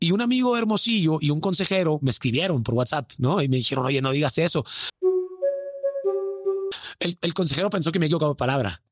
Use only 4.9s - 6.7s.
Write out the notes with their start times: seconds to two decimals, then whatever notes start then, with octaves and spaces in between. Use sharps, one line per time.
5.02 F#4
5.42 C#5
5.83 C#5
6.04 G4
6.45 G4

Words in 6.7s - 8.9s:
El, el consejero pensó que me equivocado palabra.